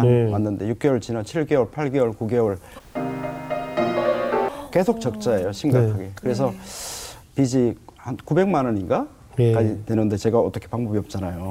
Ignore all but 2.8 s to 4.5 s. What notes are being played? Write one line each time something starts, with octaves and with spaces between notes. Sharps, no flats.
C2 C3 D#3 D#5 F5
D#5 F5
D#5 F5
B1 A#2 F3 D#5 F5
C#5
C5 D5
G4 A4